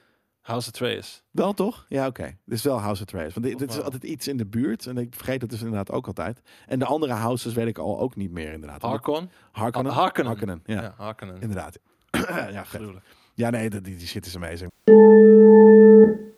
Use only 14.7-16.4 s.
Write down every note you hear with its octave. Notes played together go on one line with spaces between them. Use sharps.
G#3 A4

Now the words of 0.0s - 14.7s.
House Atreus. Wel toch? Ja, oké. Dit is wel House Atreus. Want dit, dit is altijd iets in de buurt. En ik vergeet het dus inderdaad ook altijd. En de andere houses weet ik al ook niet meer inderdaad. Harkon. Harkonnen. Ah, Harkonnen. Harkonnen, ja. Ja, Harkonnen. Inderdaad. ja. Gruwelijk. Ja, nee, dat- die, die shit is amazing.